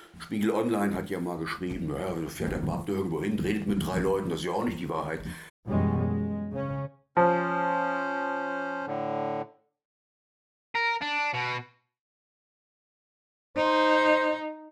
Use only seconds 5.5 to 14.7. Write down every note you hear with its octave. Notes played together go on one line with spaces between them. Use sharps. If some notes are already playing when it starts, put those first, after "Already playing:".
F#2 B2 E3 G3 G#3 C#4
G#3
C#3 C#4
F3 C#4 C5
A2 D3
A#4
D4
B2
D#4 C5